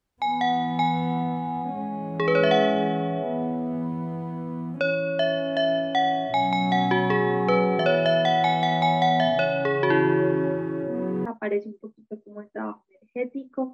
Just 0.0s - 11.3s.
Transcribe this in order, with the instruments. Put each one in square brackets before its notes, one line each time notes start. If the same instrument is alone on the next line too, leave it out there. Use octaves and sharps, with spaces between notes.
[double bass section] E3 B3 [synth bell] G#5
[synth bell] F#5
G#5
[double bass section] E3 G#3 C#4
[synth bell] G#4
B4
C#5
E5
F#5
[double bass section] E3 B3
[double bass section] E3 C#4 [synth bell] C#5
[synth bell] E5
E5
F#5
[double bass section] B2 F#3 C#4 [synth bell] G#5
[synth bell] G#5
F#5
F#4
G#4
B4
E5
[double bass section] E3 B3 [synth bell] C#5
[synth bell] E5
F#5
G#5
F#5
G#5
F#5
E5
[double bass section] C#3 E3 C#4 [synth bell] C#5
[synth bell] G#4
F#4
E4
[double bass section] C#3 F#3 B3